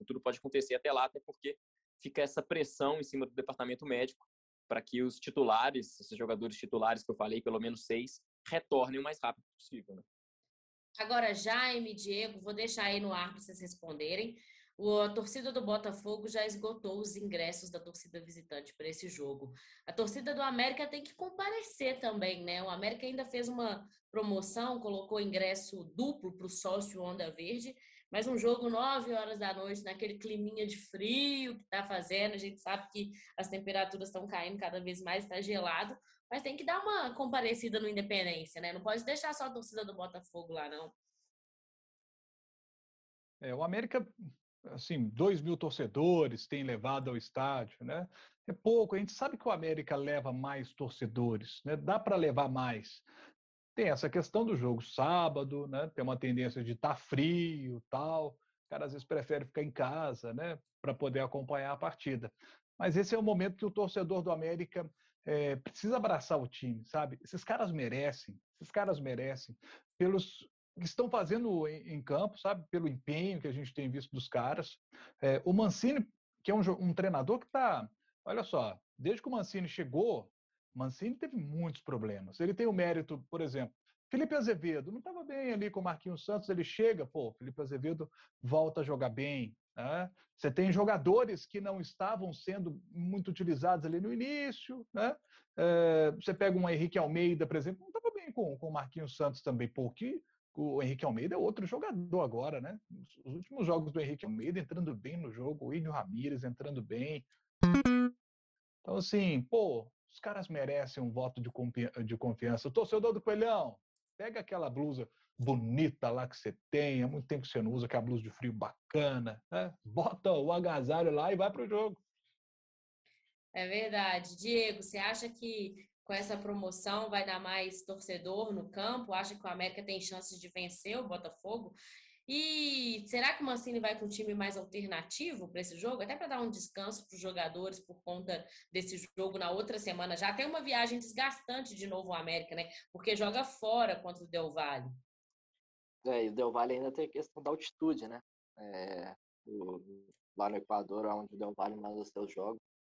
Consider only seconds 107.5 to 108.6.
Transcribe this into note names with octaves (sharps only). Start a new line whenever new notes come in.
F3
C#4
B3